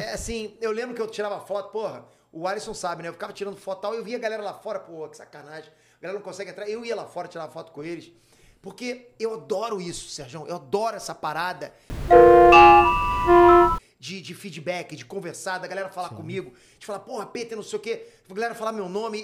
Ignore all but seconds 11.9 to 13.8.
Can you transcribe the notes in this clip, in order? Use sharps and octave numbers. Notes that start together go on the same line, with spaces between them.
F4 A#4 B4 F5
G#5 D6 E7 F7
B5
F4
E6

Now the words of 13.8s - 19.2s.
de, de feedback, de conversar, da galera falar comigo, de falar, porra, Peter, não sei o quê, a galera falar meu nome.